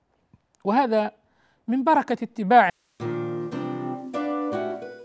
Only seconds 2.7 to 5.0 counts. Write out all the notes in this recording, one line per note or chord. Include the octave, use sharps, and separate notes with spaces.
A#2 D#3 F3 D4
C3 E3 F3 G3 C4 D4
B3 D4 B4 D5 F5
C#4 E4 F#4 G4
B4